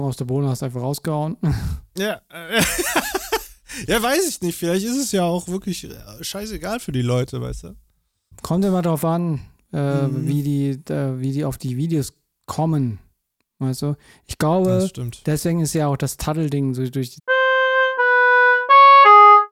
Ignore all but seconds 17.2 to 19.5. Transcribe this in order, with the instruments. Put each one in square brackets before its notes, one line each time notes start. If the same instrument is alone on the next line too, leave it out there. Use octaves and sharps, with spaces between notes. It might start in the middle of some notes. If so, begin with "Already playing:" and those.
[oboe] C5
B4
C#5
G#4